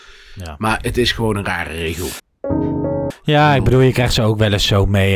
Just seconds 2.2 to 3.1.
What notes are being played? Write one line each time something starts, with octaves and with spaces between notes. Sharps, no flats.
C#4
F#1 E2 B2 D#4
C#4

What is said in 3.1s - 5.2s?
Ja, ik bedoel, je krijgt ze ook wel eens zo mee.